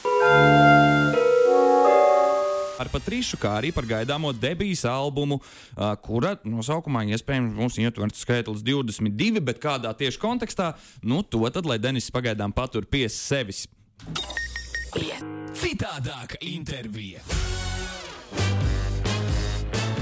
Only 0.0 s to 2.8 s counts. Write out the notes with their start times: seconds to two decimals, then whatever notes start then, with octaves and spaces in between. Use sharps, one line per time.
0.05 G#4 B4 B5
0.20 D2 F5 A5 G6
1.13 A#4 B4
1.44 C#4 F#4
1.85 G4 D5 D#6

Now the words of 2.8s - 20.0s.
ar Patrišu, kā arī par gaidāmo debijas albumu, kura nosaukumā iespējams mums ietverts skaitlis 22, bet kādā tieši kontekstā, nu to tad, lai Denis pagaidām patur pie sevis. Citādāka intervija.